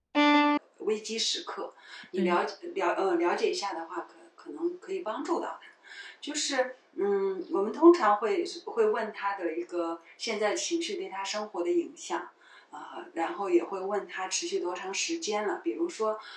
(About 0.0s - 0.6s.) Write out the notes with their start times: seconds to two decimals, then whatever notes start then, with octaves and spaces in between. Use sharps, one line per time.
0.16 D4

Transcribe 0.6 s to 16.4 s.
危机时刻，你了解了呃了解一下的话，可可能可以帮助到他。就是，嗯，我们通常会会问他的一个现在情绪对他生活的影响，啊，然后也会问他持续多长时间了。比如说，